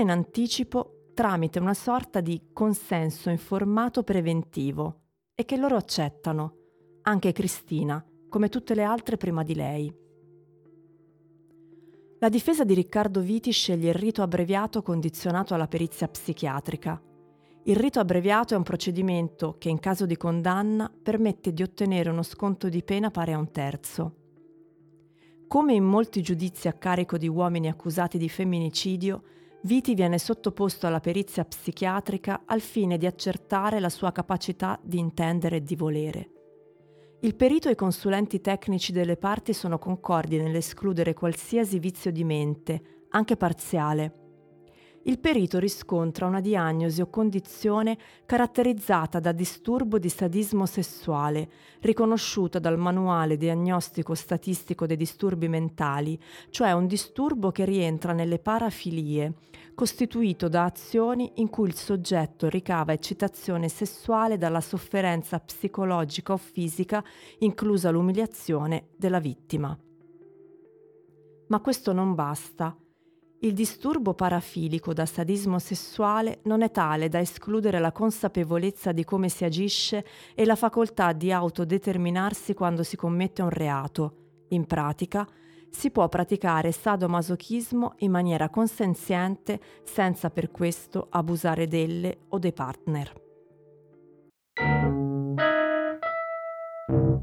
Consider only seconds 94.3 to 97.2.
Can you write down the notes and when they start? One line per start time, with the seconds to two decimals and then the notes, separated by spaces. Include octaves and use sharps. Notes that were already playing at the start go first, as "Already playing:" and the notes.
94.57 D2 B3 A#4 B6
94.83 C#3
95.38 D#4 D#5 E5 F#6 G#6
96.03 E5
96.89 G1 C2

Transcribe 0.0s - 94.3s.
in anticipo tramite una sorta di consenso informato preventivo e che loro accettano anche Cristina, come tutte le altre prima di lei. La difesa di Riccardo Viti sceglie il rito abbreviato condizionato alla perizia psichiatrica. Il rito abbreviato è un procedimento che in caso di condanna permette di ottenere uno sconto di pena pari a un terzo. Come in molti giudizi a carico di uomini accusati di femminicidio, Viti viene sottoposto alla perizia psichiatrica al fine di accertare la sua capacità di intendere e di volere. Il perito e i consulenti tecnici delle parti sono concordi nell'escludere qualsiasi vizio di mente, anche parziale, il perito riscontra una diagnosi o condizione caratterizzata da disturbo di sadismo sessuale, riconosciuta dal manuale diagnostico statistico dei disturbi mentali, cioè un disturbo che rientra nelle parafilie, costituito da azioni in cui il soggetto ricava eccitazione sessuale dalla sofferenza psicologica o fisica, inclusa l'umiliazione della vittima. Ma questo non basta. Il disturbo parafilico da sadismo sessuale non è tale da escludere la consapevolezza di come si agisce e la facoltà di autodeterminarsi quando si commette un reato. In pratica, si può praticare sadomasochismo in maniera consenziente senza per questo abusare delle o dei partner.